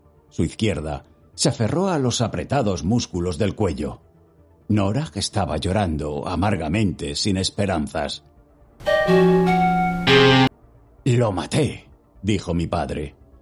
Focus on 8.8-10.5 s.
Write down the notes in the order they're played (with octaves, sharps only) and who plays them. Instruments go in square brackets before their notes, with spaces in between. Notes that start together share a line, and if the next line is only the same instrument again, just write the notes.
[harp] D5 G5 [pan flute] D#5
[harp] F3 C#4 [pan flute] F#4
[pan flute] F#5 [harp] F6 C#7
[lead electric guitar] C3 [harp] C#4 G4 [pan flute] G#4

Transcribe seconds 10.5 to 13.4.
Lo maté, dijo mi padre,